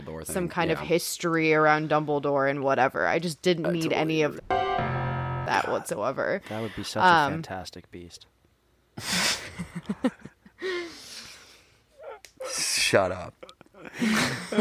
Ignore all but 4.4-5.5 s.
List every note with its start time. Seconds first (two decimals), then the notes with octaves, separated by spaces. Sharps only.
4.50 G4 C5 F5 F#5
4.79 F1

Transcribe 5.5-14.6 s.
that whatsoever. That would be such a Um, fantastic beast. shut up